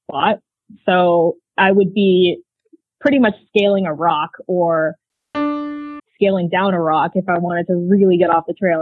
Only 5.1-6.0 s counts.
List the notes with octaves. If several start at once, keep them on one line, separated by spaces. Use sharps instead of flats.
D4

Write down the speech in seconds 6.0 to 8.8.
scaling down a rock if I wanted to really get off the trail